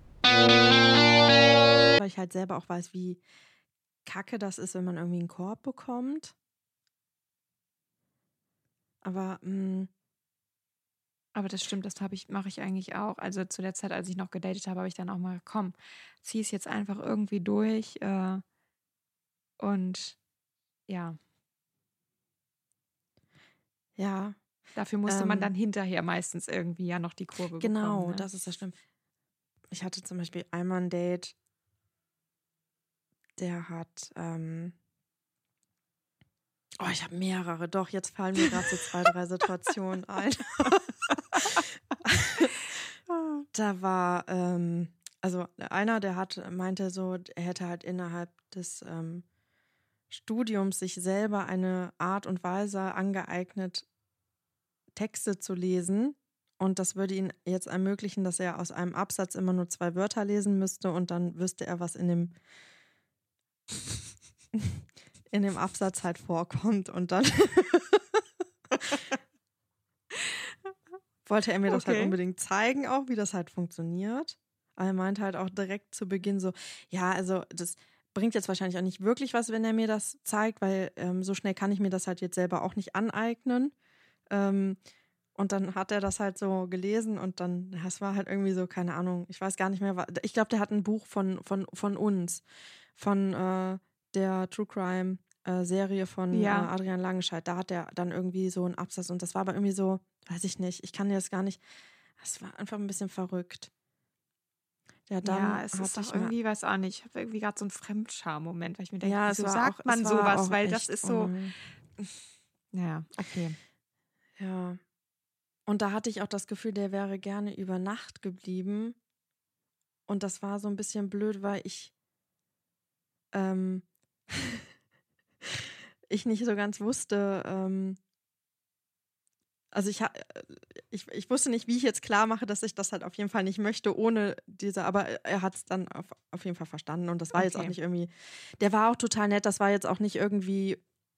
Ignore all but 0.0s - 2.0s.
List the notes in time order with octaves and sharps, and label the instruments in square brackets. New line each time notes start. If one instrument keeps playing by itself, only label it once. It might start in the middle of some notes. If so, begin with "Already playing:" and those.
[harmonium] A#2 [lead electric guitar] B3
[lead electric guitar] B3
C4
D4
C#4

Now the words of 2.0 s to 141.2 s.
weil ich halt selber auch weiß, wie kacke das ist, wenn man irgendwie einen Korb bekommt. Aber mm, mh, Aber das stimmt, das habe ich, mache ich eigentlich auch. Also zu der Zeit, als ich noch gedatet habe, habe ich dann auch mal, komm, zieh es jetzt einfach irgendwie durch. Äh, und ja, ja, dafür musste man Ähm, dann hinterher meistens irgendwie ja noch die Kurve genau, bekommen. Ne? das ist das Schlimme. Ich hatte zum Beispiel einmal ein Date, der hat, ähm, oh, ich habe mehrere, doch, jetzt fallen mir gerade so zwei, drei Situationen ein. da war, ähm, also einer, der hat, meinte so, er hätte halt innerhalb des, ähm, Studiums sich selber eine Art und Weise angeeignet, Texte zu lesen. Und das würde ihn jetzt ermöglichen, dass er aus einem Absatz immer nur zwei Wörter lesen müsste und dann wüsste er, was in dem, in dem Absatz halt vorkommt. Und dann wollte er mir das halt Okay. unbedingt zeigen, auch wie das halt funktioniert. Aber er meinte halt auch direkt zu Beginn so, ja, also das bringt jetzt wahrscheinlich auch nicht wirklich was, wenn er mir das zeigt, weil ähm, so schnell kann ich mir das halt jetzt selber auch nicht aneignen. Ähm, und dann hat er das halt so gelesen und dann, das war halt irgendwie so, keine Ahnung, ich weiß gar nicht mehr, ich glaube, der hat ein Buch von, von, von uns, von äh, der True Crime äh, Serie von Ja. äh, Adrian Langenscheidt. Da hat er dann irgendwie so einen Absatz und das war aber irgendwie so, weiß ich nicht, ich kann dir das gar nicht, das war einfach ein bisschen verrückt. Ja, dann ja, es ist ich doch irgendwie, weiß auch nicht, ich habe irgendwie gerade so einen Fremdscham-Moment, weil ich mir denke, ja, es wieso sagt auch, man sowas, weil das ist so, oh. ja, okay. Ja. Und da hatte ich auch das Gefühl, der wäre gerne über Nacht geblieben. Und das war so ein bisschen blöd, weil ich ähm, ich nicht so ganz wusste, ähm, also ich, ich, ich wusste nicht, wie ich jetzt klar mache, dass ich das halt auf jeden Fall nicht möchte, ohne diese, aber er hat es dann auf, auf jeden Fall verstanden und das war jetzt auch Okay. nicht irgendwie, der war auch total nett, das war jetzt auch nicht irgendwie,